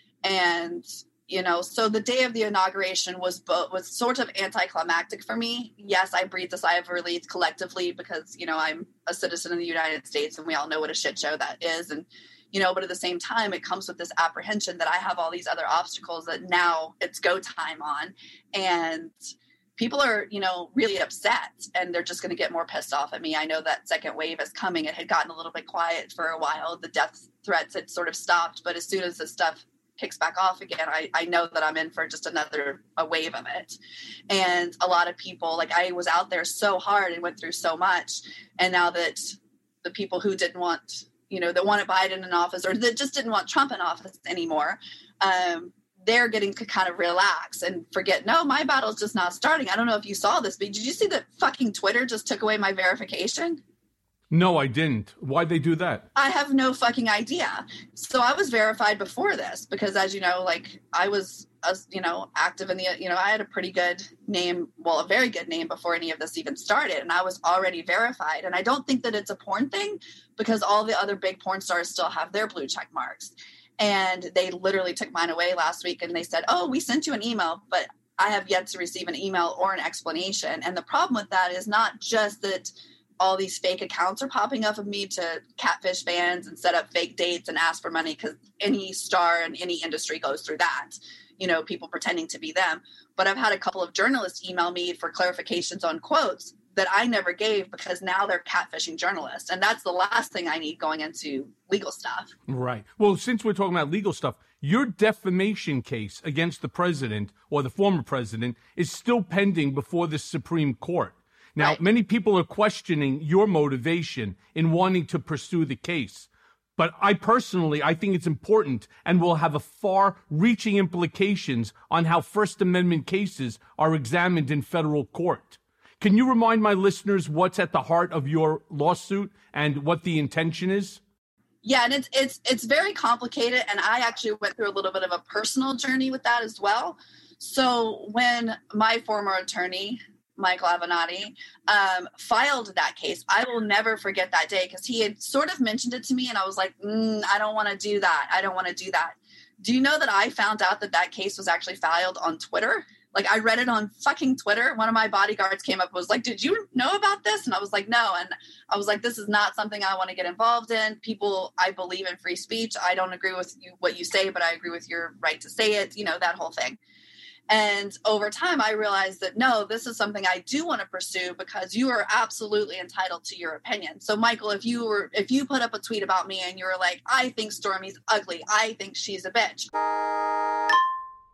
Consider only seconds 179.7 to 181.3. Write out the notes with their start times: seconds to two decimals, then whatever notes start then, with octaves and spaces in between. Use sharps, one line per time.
179.74 D#4 G#4 A#4
180.69 C6 A6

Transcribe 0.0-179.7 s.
And you know, so the day of the inauguration was bo- was sort of anticlimactic for me. Yes, I breathed a sigh of relief collectively because you know I'm a citizen of the United States, and we all know what a shit show that is, and you know but at the same time it comes with this apprehension that i have all these other obstacles that now it's go time on and people are, you know, really upset and they're just going to get more pissed off at me. I know that second wave is coming. It had gotten a little bit quiet for a while. The death threats had sort of stopped, but as soon as the stuff kicks back off again, I, I know that I'm in for just another a wave of it. And a lot of people, like I was out there so hard and went through so much. And now that the people who didn't want, you know, that wanted Biden in office or that just didn't want Trump in office anymore, um, they're getting to kind of relax and forget, no, my battle's just not starting. I don't know if you saw this, but did you see that fucking Twitter just took away my verification? No, I didn't. Why'd they do that? I have no fucking idea. So I was verified before this because, as you know, like I was, as you know, active in the, you know, I had a pretty good name, well, a very good name before any of this even started, and I was already verified. And I don't think that it's a porn thing because all the other big porn stars still have their blue check marks. And they literally took mine away last week and they said, Oh, we sent you an email, but I have yet to receive an email or an explanation. And the problem with that is not just that all these fake accounts are popping up of me to catfish fans and set up fake dates and ask for money because any star in any industry goes through that. You know, people pretending to be them. But I've had a couple of journalists email me for clarifications on quotes that I never gave because now they're catfishing journalists. And that's the last thing I need going into legal stuff. Right. Well, since we're talking about legal stuff, your defamation case against the president or the former president is still pending before the Supreme Court. Now, right. many people are questioning your motivation in wanting to pursue the case. But I personally, I think it's important and will have a far reaching implications on how First Amendment cases are examined in federal court. Can you remind my listeners what's at the heart of your lawsuit and what the intention is? Yeah, and it's it's it's very complicated and I actually went through a little bit of a personal journey with that as well. So when my former attorney, Michael Avenatti, um, filed that case, I will never forget that day because he had sort of mentioned it to me, and I was like, mm, I don't want to do that. I don't want to do that. Do you know that I found out that that case was actually filed on Twitter? Like I read it on fucking Twitter. One of my bodyguards came up was like, "Did you know about this?" And I was like, "No." And I was like, "This is not something I want to get involved in." People, I believe in free speech. I don't agree with you what you say, but I agree with your right to say it. You know that whole thing. And over time, I realized that no, this is something I do want to pursue because you are absolutely entitled to your opinion. So, Michael, if you were if you put up a tweet about me and you were like, "I think Stormy's ugly. I think she's a bitch.